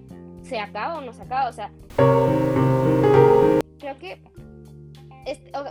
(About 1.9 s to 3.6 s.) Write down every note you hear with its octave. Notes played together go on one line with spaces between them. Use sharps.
C3 A#4 C#5
D#3
C3
D#3
G#4
C3 G4 A#4
D#3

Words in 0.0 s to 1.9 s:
se acaba o no se acaba, o sea,